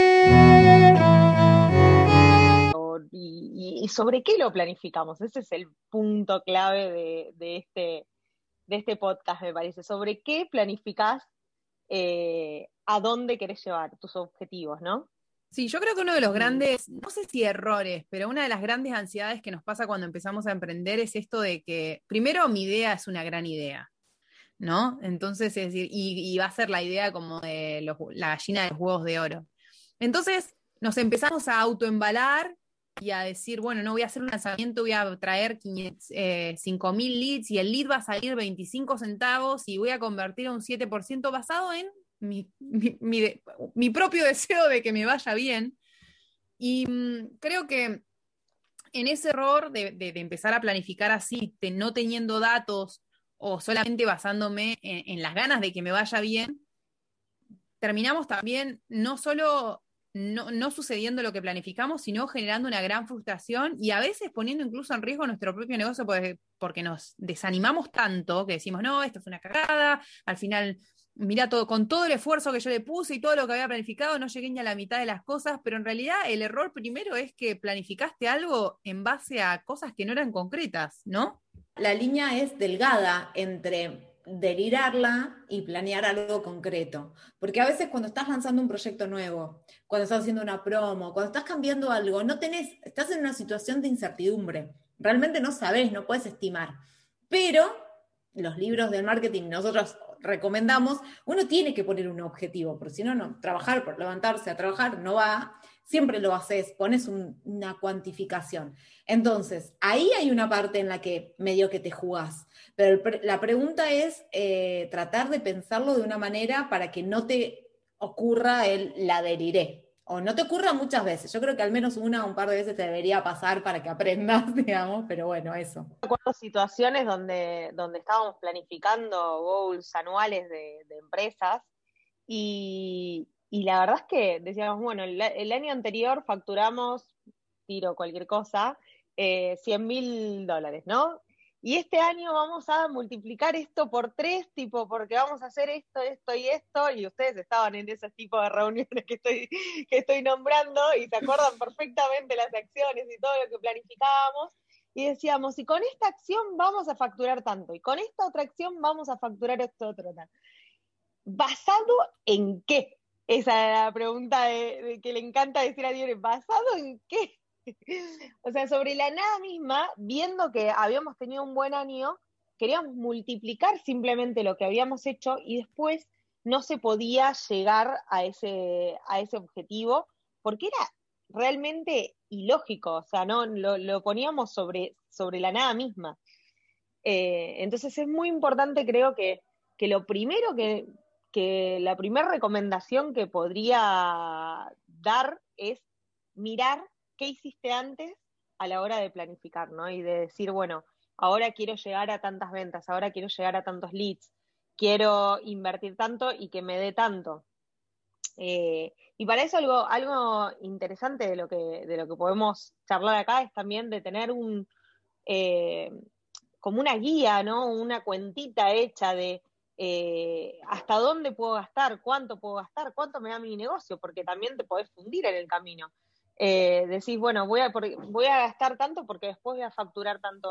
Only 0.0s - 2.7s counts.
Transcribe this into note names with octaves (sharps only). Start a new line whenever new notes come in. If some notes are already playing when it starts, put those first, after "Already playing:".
Already playing: F#4
E2 B2
A2 E3
A2 E3 E4
A2 E3 E4
F#2 C#3 E3 F#4
F#2 D3 G#4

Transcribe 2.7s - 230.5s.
O, y, sobre qué lo planificamos? Ese es el punto clave de, este, de este podcast, me parece. ¿Sobre qué planificás eh, a dónde querés llevar tus objetivos, no? Sí, yo creo que uno de los grandes, no sé si errores, pero una de las grandes ansiedades que nos pasa cuando empezamos a emprender es esto de que, primero, mi idea es una gran idea. ¿no? Entonces, es decir, y, va a ser la idea como de la gallina de los huevos de oro. Entonces nos empezamos a autoembalar y a decir, bueno, no voy a hacer un lanzamiento, voy a traer 5.000 eh, leads y el lead va a salir 25 centavos y voy a convertir a un 7% basado en mi, propio deseo de que me vaya bien. Y mm, creo que en ese error de, empezar a planificar así, no teniendo datos o solamente basándome en las ganas de que me vaya bien, terminamos también no solo no, sucediendo lo que planificamos, sino generando una gran frustración y a veces poniendo incluso en riesgo nuestro propio negocio porque, porque nos desanimamos tanto que decimos, no, esto es una cagada, al final, mira, todo, con todo el esfuerzo que yo le puse y todo lo que había planificado, no llegué ni a la mitad de las cosas, pero en realidad el error primero es que planificaste algo en base a cosas que no eran concretas, ¿no? La línea es delgada entre delirarla y planear algo concreto. Porque a veces cuando estás lanzando un proyecto nuevo, cuando estás haciendo una promo, cuando estás cambiando algo, no tenés, estás en una situación de incertidumbre. Realmente no sabes, no puedes estimar. Pero los libros del marketing nosotros recomendamos, uno tiene que poner un objetivo, porque si no, no, trabajar por levantarse a trabajar no va siempre lo haces, pones una cuantificación. Entonces, ahí hay una parte en la que medio que te jugás, pero la pregunta es eh, tratar de pensarlo de una manera para que no te ocurra el la. O no te ocurra muchas veces. Yo creo que al menos una o un par de veces te debería pasar para que aprendas, digamos, pero bueno, eso. Recuerdo situaciones donde, donde estábamos planificando goals anuales de empresas y, y la verdad es que decíamos, bueno, el, año anterior facturamos, tiro cualquier cosa, eh, 100 mil dólares, ¿no? Y este año vamos a multiplicar esto por tres, tipo, porque vamos a hacer esto, esto y esto, y ustedes estaban en ese tipo de reuniones que estoy, que estoy nombrando y se acuerdan perfectamente las acciones y todo lo que planificábamos, y decíamos, y con esta acción vamos a facturar tanto, y con esta otra acción vamos a facturar esto otro. ¿Basado en qué? Esa era la pregunta de, que le encanta decir a Dios, ¿basado en qué? o sea, sobre la nada misma, viendo que habíamos tenido un buen año, queríamos multiplicar simplemente lo que habíamos hecho y después no se podía llegar a ese, a ese objetivo porque era realmente ilógico, o sea, no lo, poníamos sobre, sobre la nada misma. Eh, entonces es muy importante, creo que, que lo primero que, que la primera recomendación que podría dar es mirar qué hiciste antes a la hora de planificar, ¿no? Y de decir, bueno, ahora quiero llegar a tantas ventas, ahora quiero llegar a tantos leads, quiero invertir tanto y que me dé tanto. Eh, y para eso algo, algo interesante de lo, que, de lo que podemos charlar acá es también de tener un, eh, como una guía, ¿no? Una cuentita hecha de eh, hasta dónde puedo gastar, cuánto puedo gastar, cuánto me da mi negocio, porque también te podés fundir en el camino. Eh, decís, bueno, voy a, voy a gastar tanto porque después voy a facturar tanto